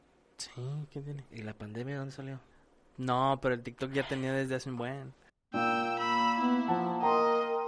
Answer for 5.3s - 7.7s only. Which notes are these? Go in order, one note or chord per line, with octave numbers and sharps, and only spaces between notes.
A#2 A#3 G5 E6
B5 E6
B3 E4
F3 F#5 A5
A#4 D#5 G5 A#5 C6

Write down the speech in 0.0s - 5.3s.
Sí, ¿qué tiene? ¿Y la pandemia dónde salió? No, pero el TikTok ya tenía desde hace un buen.